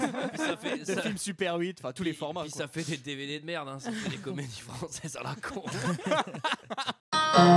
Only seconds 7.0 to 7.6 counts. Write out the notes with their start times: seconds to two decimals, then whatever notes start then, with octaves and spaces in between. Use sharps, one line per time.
7.13 D#4
7.33 C#3 F3 C#4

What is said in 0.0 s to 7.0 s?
ça fait, De ça- films Super 8, enfin tous les formats. Puis quoi. ça fait des DVD de merde, hein, ça fait des comédies françaises à la con.